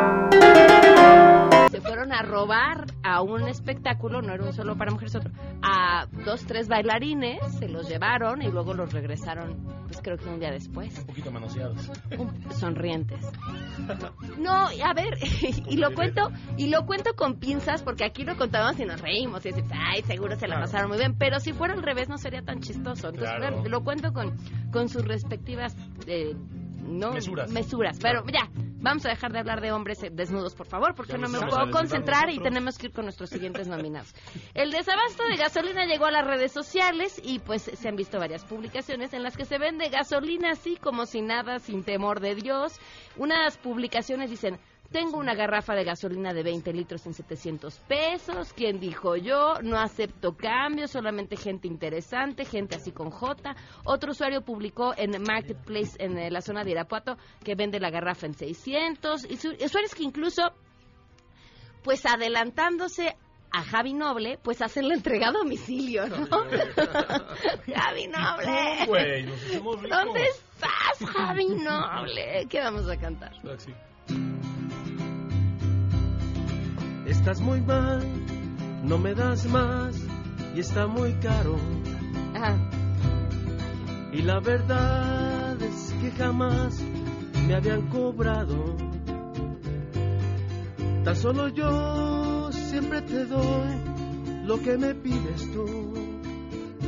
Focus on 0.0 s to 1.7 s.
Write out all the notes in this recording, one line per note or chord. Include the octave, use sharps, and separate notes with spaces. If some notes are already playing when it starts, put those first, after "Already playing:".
Already playing: F2 G3
G4
F4 G#4
E4 G4
F4 G#4
E4 G4
G2 E3 G3 C#4 F4
C4 E4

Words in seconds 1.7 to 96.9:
se fueron a robar a un espectáculo, no era un solo para mujeres, otro, a dos, tres bailarines, se los llevaron y luego los regresaron, pues creo que un día después. Un poquito manoseados. sonrientes. No, a ver, y lo cuento, y lo cuento con pinzas porque aquí lo contamos y nos reímos y decimos, ay, seguro se la pasaron muy bien, pero si fuera al revés no sería tan chistoso. Entonces, Claro. lo cuento con, con sus respectivas eh, no, Mesuras. mesuras. Pero ya, vamos a dejar de hablar de hombres eh, desnudos, por favor, porque Ya no me puedo concentrar y tenemos que ir con nuestros siguientes nominados. El desabasto de gasolina llegó a las redes sociales y pues se han visto varias publicaciones en las que se vende gasolina así como sin nada, sin temor de Dios. Unas publicaciones dicen, tengo una garrafa de gasolina de 20 litros en 700 pesos. ¿Quién dijo yo? No acepto cambios, solamente gente interesante, gente así con J. Otro usuario publicó en Marketplace en eh, la zona de Irapuato que vende la garrafa en 600. Y su- usuarios que incluso, pues adelantándose a Javi Noble, pues hacen la entrega a domicilio, ¿no? Javi Noble. Güey, nos. ¿Dónde estás, Javi Noble? ¿Qué vamos a cantar? Estás muy mal, no me das más y está muy caro. Y la verdad es que jamás me habían cobrado. Tan solo yo siempre te doy lo que me pides tú.